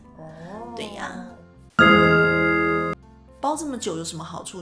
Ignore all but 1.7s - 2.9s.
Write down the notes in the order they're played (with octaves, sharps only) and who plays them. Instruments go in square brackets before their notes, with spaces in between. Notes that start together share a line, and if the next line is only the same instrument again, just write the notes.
[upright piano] E2 G#3 C5 [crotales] D#6 G#6 C7 [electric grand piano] F6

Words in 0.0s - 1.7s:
哦，对呀